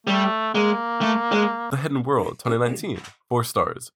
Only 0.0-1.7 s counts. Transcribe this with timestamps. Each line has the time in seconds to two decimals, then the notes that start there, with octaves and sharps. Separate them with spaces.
0.07 G3 A3
0.54 G#3 A#3
1.01 A3
1.32 G#3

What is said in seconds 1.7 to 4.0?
The Hidden World, 2019, four stars.